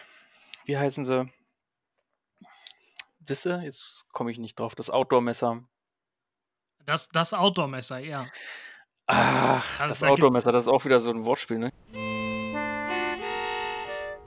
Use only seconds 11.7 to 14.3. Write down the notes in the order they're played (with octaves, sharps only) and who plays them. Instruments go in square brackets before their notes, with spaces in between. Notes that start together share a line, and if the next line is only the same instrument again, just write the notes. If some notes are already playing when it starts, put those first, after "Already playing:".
[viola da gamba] A2 C5
[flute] D4
[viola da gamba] F4 F#4
[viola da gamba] F#4 G#4 A#4 [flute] A5
[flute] D5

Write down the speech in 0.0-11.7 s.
wie heißen sie? Wisse, jetzt komme ich nicht drauf, das Outdoor-Messer. Das, das Outdoor-Messer, ja. Ach, also das Outdoor-Messer, das ist auch wieder so ein Wortspiel, ne?